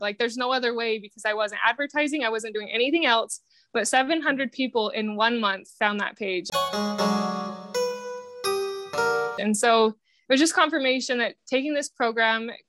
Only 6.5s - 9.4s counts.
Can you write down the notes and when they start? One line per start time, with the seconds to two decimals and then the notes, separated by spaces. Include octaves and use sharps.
6.53 C#5 F#5 G#5
6.73 G#3
6.99 D3 F#3 G#3
7.75 B4
8.44 G4 D#6
8.94 D3 A#4